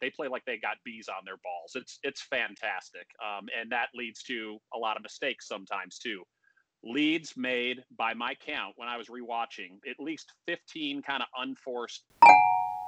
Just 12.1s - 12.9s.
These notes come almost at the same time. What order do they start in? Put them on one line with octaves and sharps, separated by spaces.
A#5 G#5 F#5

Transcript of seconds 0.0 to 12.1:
They play like they got bees on their balls. It's it's fantastic, um, and that leads to a lot of mistakes sometimes too. Leeds made, by my count, when I was rewatching, at least 15 kind of unforced